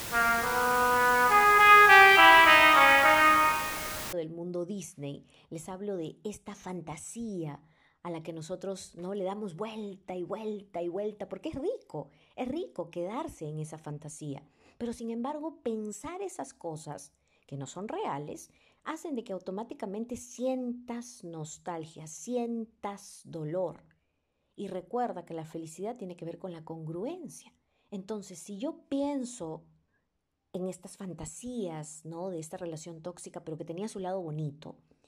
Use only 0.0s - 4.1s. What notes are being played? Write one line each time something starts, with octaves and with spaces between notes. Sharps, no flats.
A#3
B3
G#4
G#4
G4
E4
D#4
C#4
D#4